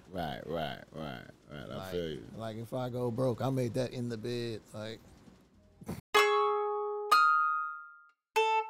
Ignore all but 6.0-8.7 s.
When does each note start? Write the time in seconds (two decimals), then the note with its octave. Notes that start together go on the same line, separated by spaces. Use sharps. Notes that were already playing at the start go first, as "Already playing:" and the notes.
6.14 G#4 C#6 E6
7.12 D#6 F6
8.36 A4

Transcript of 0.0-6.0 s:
Right, right, right, right. I Like, feel you. like if I go broke, I made that in the bed, like